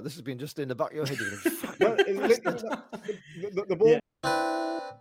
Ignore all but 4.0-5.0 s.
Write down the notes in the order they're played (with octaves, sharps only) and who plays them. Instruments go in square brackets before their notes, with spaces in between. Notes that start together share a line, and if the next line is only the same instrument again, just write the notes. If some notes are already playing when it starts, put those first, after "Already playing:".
[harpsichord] C4 D4 B4 [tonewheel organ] E4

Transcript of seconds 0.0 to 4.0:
This has been just in the back of your head. You're Well, it- it- the, the, the ball Yeah.